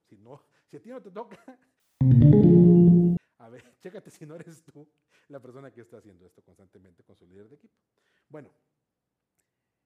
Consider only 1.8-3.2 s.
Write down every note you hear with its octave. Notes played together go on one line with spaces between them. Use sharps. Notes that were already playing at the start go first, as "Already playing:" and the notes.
C3
A#2
D3
G#3
F3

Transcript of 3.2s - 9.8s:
a ver, chécate si no eres tú la persona que está haciendo esto constantemente con su líder de equipo. Bueno,